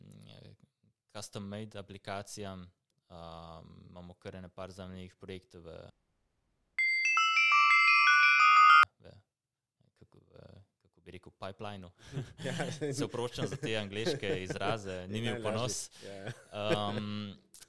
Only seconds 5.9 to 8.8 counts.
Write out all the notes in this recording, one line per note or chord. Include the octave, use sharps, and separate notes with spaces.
C7
E7
E6
D7
D6
C7
D#7
F#6
D7
D#6
D#6
F6